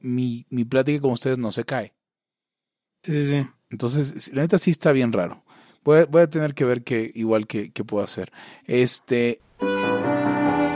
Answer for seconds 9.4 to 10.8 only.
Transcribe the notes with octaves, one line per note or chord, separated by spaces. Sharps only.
G2 B4
A1
C2 D4
C2
E2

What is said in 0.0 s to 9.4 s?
mi, mi plática con ustedes no se cae. Sí, sí. Entonces, la neta sí está bien raro. Voy a, voy a tener que ver qué igual que, puedo hacer. Este,